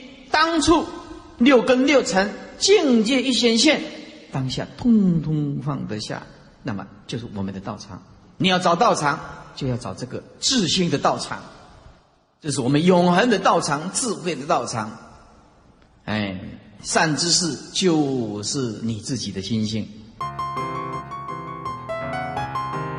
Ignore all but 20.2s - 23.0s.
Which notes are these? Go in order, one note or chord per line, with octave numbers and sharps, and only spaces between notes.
C#2 C6
C6
C3 E3 C6
C#6
C#2 C6
C#6
C3 E3 C6
C#6
E1 C6
E5
E2 C#3
F#5
C2 G#5
C6
C3 D#3 C6